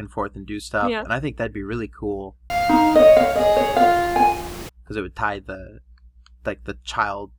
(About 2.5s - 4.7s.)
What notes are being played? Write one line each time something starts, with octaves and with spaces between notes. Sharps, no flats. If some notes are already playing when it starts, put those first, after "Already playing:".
Already playing: F5
D#4
C#5 D#5
F5
G#4 D#5
C#5
F4 F5
G#5